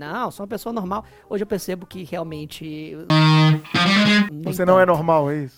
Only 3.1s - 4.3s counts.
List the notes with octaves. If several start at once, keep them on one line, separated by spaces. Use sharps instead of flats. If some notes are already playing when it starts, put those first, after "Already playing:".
Already playing: D#3
F3
G3
G#3
G#3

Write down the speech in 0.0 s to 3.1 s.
Não, sou uma pessoa normal. Hoje eu percebo que realmente.